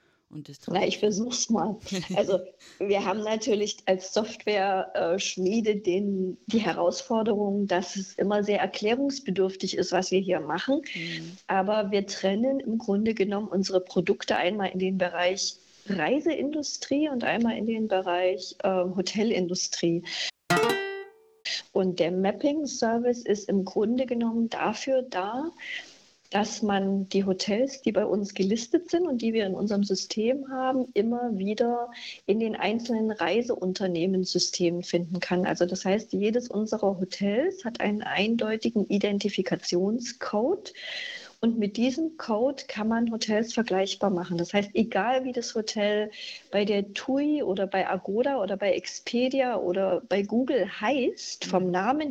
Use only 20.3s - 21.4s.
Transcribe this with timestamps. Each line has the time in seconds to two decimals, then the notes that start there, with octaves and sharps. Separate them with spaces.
20.50 F3
20.57 A4
20.63 A#3
20.69 G4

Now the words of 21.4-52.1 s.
Und der Mapping-Service ist im Grunde genommen dafür da, dass man die Hotels, die bei uns gelistet sind und die wir in unserem System haben, immer wieder in den einzelnen Reiseunternehmenssystemen finden kann. Also das heißt, jedes unserer Hotels hat einen eindeutigen Identifikationscode und mit diesem Code kann man Hotels vergleichbar machen. Das heißt, egal wie das Hotel bei der TUI oder bei Agoda oder bei Expedia oder bei Google heißt, vom Namen